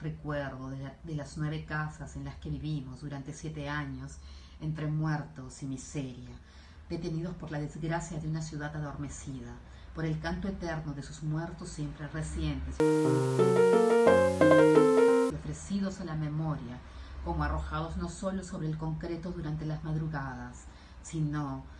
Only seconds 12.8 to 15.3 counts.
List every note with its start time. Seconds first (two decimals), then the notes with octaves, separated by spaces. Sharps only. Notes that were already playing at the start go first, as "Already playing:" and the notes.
Already playing: D#3 A#4
13.05 C3
13.39 F#3 A4
13.56 A#4
13.73 A#3 A4
13.90 A#4
14.06 F#2 C5
14.41 D#3 C5
14.51 C5
14.58 A#4
14.75 C4 A4
14.97 A#4
15.08 C4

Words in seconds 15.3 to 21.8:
y ofrecidos a la memoria, como arrojados no sólo sobre el concreto durante las madrugadas, sino